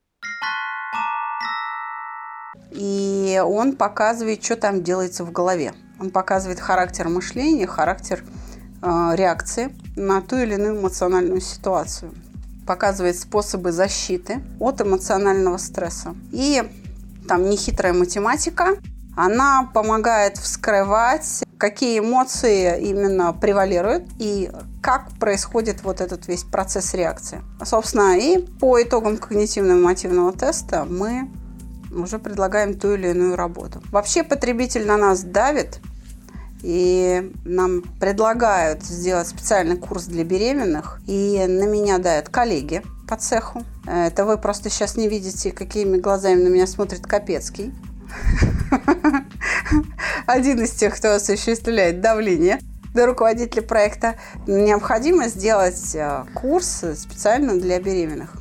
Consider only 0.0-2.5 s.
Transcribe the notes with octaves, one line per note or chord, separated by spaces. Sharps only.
F6 A#6 C7
A5 C6 C#6 F#6 A6 B6
A5 A#5 D6 E7
E6 A#6 B6